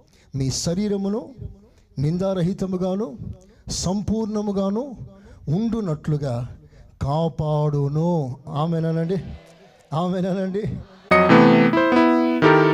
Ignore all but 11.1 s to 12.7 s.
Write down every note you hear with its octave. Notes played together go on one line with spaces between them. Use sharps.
F2 F#3 D#5 D#6 C#7
C3 E3 A3 B3
E4 C5
B3 E4
D#3 E4 G4 A4 A#4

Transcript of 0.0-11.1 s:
మీ శరీరమును నిందారహితముగాను సంపూర్ణముగాను ఉండునట్లుగా కాపాడును. ఆమెనండి ఆమెనండి.